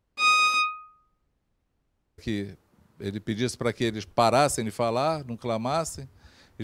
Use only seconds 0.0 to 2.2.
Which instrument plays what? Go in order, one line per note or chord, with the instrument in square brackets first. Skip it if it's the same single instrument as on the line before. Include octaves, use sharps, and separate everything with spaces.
[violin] D#6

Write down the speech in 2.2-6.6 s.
que ele pedisse para que eles parassem de falar, não clamassem. E